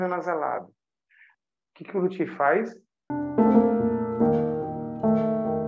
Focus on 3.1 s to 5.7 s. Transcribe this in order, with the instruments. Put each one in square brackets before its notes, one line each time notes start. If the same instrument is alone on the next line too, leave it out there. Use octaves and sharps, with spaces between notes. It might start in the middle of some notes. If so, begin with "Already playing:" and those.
Already playing: [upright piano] C3 D4
[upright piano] A3 [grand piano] A#3
[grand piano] C4
A#3
[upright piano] A#2
[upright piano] D#3 [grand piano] A#3
[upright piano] D#3
[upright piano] D#3 [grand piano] A3
[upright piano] D#3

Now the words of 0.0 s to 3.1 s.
anasalado. O que, que o luthier faz?